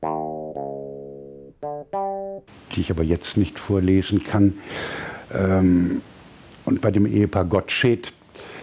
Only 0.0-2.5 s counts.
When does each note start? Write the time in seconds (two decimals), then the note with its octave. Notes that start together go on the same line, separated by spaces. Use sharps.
0.03 D#2
0.55 C#2
1.63 D3
1.93 G3